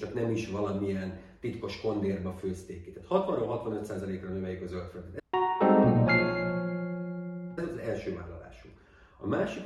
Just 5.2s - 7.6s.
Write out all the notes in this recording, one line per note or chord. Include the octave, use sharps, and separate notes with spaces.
F#4 A#5
G3 G#3 C4 D#4 G4 A4
B1 A#2 D#5
F3 C#5 G#5 F6 C7